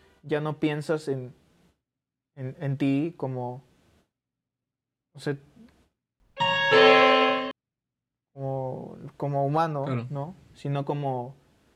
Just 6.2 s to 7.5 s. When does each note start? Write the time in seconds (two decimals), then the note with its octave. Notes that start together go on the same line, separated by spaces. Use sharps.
6.40 C#5 A#5
6.72 C4 A4 D#5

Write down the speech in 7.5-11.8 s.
como, como humano, Claro. ¿no? Sino como